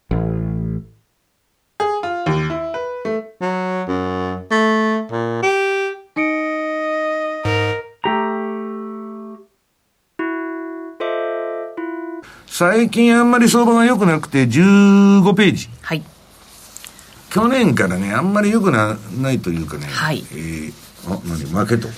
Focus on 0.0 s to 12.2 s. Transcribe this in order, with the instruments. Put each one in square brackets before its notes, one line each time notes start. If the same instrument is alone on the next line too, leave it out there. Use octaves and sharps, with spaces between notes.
[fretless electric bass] A1
[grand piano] G#4
F4
D#2
E4
B4
A3
[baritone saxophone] F#3
F#2
A3
A#2
G4
[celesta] D#4 C#7 D7 [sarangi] D#5
[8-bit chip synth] G#2 [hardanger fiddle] A#4
[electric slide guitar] A3 G4 A#5
[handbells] E4 F#4
F4 A4 C5 D#5 E5 D6
E4 F4